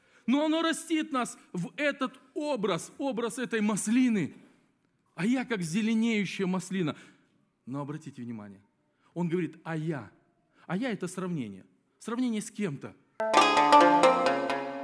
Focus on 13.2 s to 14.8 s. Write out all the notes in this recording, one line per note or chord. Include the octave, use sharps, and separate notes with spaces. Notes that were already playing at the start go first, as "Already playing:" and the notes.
Already playing: A3
D3 G4
G#4
D3
D4
F3
A#3 C4
C#3
C#3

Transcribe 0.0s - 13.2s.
Но оно растит нас в этот образ, образ этой маслины. А я как зеленеющая маслина. Но обратите внимание, он говорит, а я. А я это сравнение. Сравнение с кем-то.